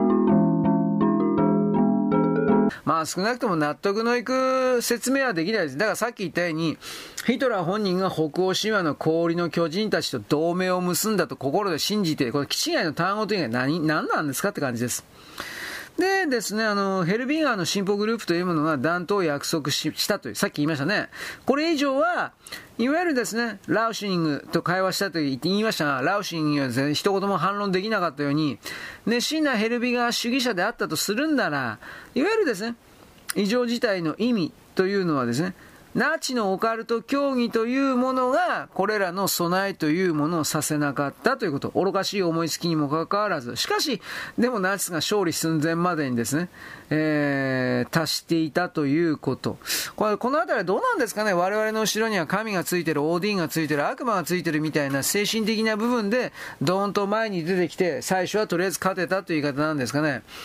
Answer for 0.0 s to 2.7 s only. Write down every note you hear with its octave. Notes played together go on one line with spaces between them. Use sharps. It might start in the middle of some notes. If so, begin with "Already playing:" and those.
Already playing: G#3 B3 D4 F#4
E4
E3 G#3 C#4
E3 G#3 C#4
G#3 D4 E4
F#4
E3 G#3 D4 G#4
G#3 B3 D4
E3 B3 D4 G#4
G#4
A4
G#3 B3 D4 G#4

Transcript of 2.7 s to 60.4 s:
まあ少なくとも納得のいく説明はできないです。だからさっき言ったように、ヒトラー本人が北欧神話の氷の巨人たちと同盟を結んだと心で信じて、これ、基地外の単語というのは何、何なんですかって感じです。でですね、あの、ヘルビンガーの進歩グループというものが弾頭を約束したという、さっき言いましたね。これ以上は、いわゆるですね、ラウシングと会話したと言っていましたが、ラウシングには全然、一言も反論できなかったように、熱心なヘルビガー主義者であったとするんなら、いわゆるですね、異常事態の意味というのはですね、ナチのオカルト教義というものが、これらの備えというものをさせなかったということ。愚かしい思いつきにもかかわらず。しかし、でもナチスが勝利寸前までにですね、えー、達していたということ。これ、このあたりはどうなんですかね？我々の後ろには神がついてる、オーディンがついてる、悪魔がついてるみたいな精神的な部分で、ドーンと前に出てきて、最初はとりあえず勝てたという言い方なんですかね。